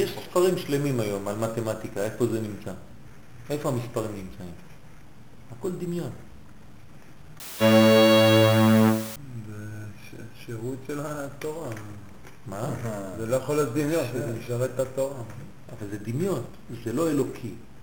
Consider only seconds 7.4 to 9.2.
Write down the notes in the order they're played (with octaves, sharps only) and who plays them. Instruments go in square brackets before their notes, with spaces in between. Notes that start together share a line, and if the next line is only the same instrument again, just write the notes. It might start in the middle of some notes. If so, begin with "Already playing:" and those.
[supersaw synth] A2 [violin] C#5